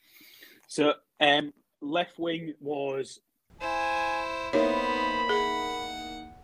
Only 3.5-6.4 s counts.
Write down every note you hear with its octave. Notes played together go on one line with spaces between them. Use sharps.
E4 C5 G#5
A#3 B3 D#4 E4 C5 C#5 B5
G#4 F#5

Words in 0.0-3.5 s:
So, um, left wing was